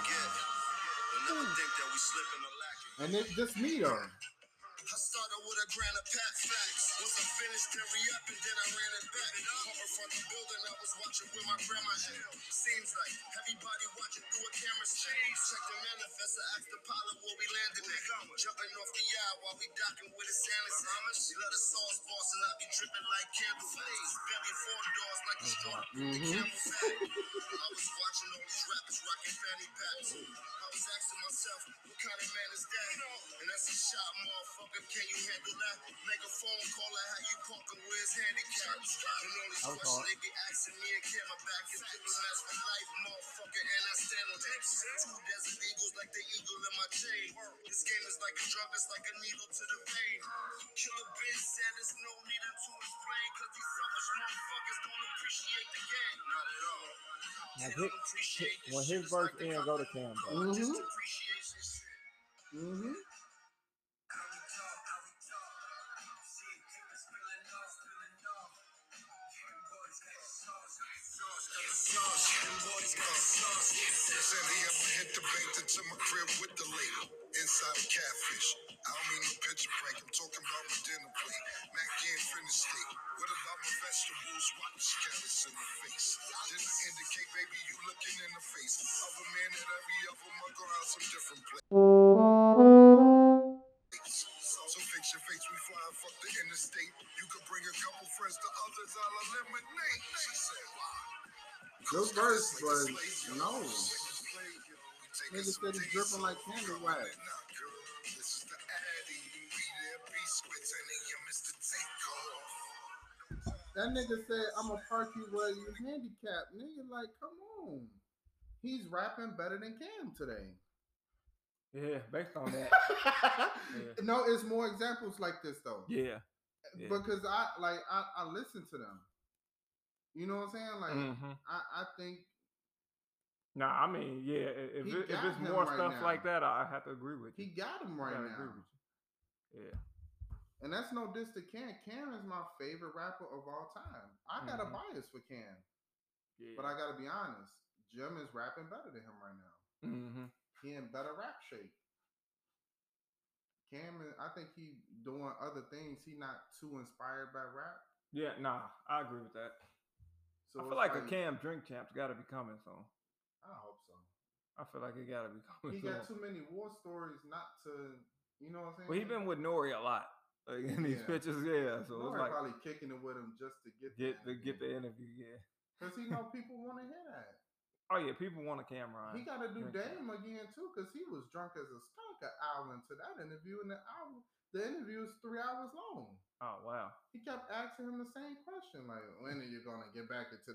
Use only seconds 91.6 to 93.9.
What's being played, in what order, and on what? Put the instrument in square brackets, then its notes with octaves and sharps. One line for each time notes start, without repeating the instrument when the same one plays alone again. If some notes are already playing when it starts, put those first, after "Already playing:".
[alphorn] G3
A3
B3
C4